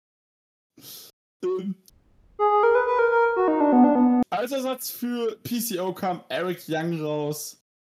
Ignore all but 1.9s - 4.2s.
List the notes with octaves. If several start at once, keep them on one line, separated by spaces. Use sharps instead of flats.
G#4
G#4
A#4
B4
B4
A#4
A#4
F#4
D#4
D4
B3
D4
B3